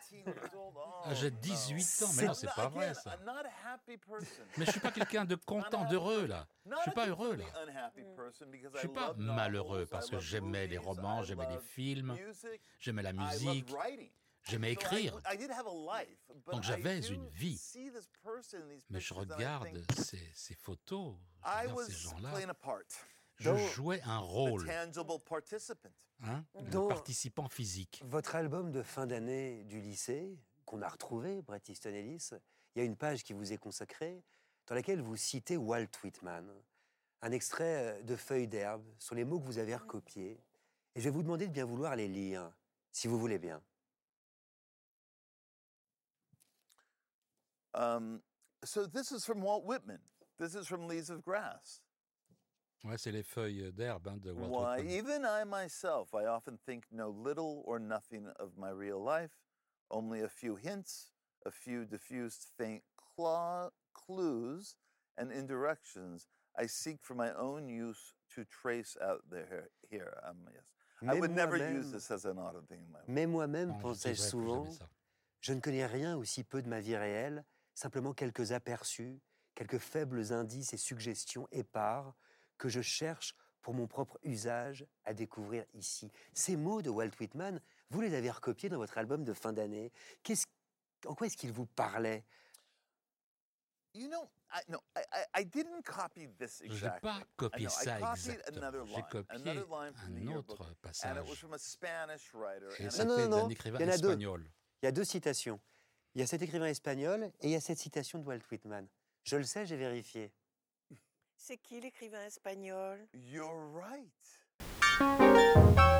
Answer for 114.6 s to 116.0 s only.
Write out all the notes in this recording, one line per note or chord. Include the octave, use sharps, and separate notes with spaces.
D6 F6 G6 A6 A#6 C#7
C#4
G#3 C4 D4 G4 A#4 C#5
A#4 G5 A6
F2 G#2 B2 D#3 F3
E2 C#5 G5 E6